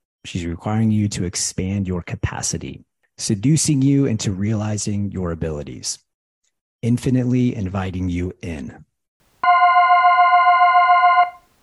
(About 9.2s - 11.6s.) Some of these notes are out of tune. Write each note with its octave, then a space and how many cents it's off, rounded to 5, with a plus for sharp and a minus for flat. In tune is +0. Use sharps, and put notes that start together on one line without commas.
F5 +40 C6 +0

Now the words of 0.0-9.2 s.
She's requiring you to expand your capacity, seducing you into realizing your abilities, infinitely inviting you in,